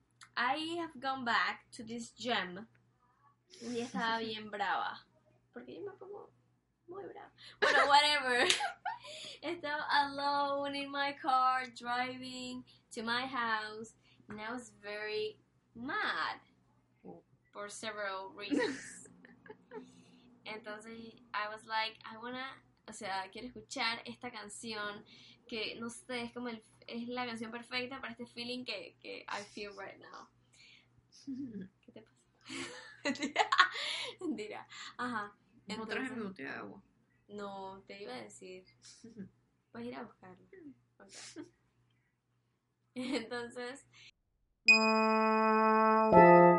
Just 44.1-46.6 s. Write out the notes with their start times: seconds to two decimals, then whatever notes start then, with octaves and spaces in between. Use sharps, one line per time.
44.68 A3 D#7
46.13 F3 G#4 E5 A5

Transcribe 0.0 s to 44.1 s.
I have gone back to this gem. Y estaba bien brava. Porque yo me pongo muy brava. Bueno, whatever. estaba alone in my car driving to my house. And I was very mad for several reasons. Entonces, I was like, I wanna, o sea, quiero escuchar esta canción que, no sé, es como el, es la canción perfecta para este feeling que, que I feel right now. ¿Qué te pasa? Mentira. Mentira. Ajá. ¿No traje mi botella de agua? no, te iba a decir. Puedes ir a buscarlo. Ok. Entonces,